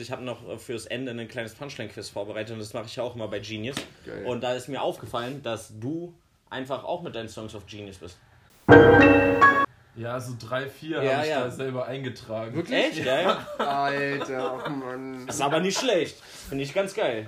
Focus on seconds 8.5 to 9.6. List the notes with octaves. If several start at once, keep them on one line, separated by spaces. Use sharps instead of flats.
G1 C2 G2 A#4 G6
C#4 A#6 E7
C#6 G#6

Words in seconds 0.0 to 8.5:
Ich habe noch äh, fürs Ende ein kleines Punchline-Quiz vorbereitet und das mache ich ja auch immer bei Genius. Geil. Und da ist mir aufgefallen, dass du einfach auch mit deinen Songs auf Genius bist.